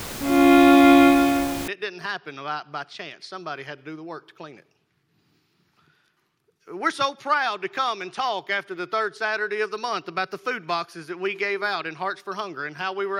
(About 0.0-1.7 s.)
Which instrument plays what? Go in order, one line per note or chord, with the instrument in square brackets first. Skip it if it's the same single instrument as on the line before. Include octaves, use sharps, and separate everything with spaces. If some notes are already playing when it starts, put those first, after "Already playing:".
[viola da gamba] C#4 F4